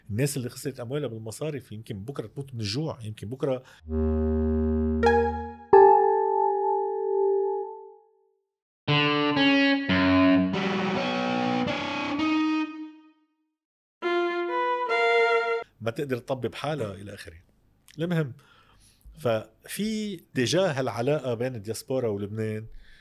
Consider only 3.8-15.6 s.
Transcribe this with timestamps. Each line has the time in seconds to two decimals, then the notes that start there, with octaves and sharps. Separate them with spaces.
3.83 D#2
5.03 A#4 G#5
5.73 G4 A4 G#5 A5
8.88 D3
9.37 C#4
9.89 F#2
10.54 F#3 G3
10.95 B3 C#5
11.67 D4 C#5
12.19 D#4
14.03 F4
14.50 B4
14.89 A#4 F5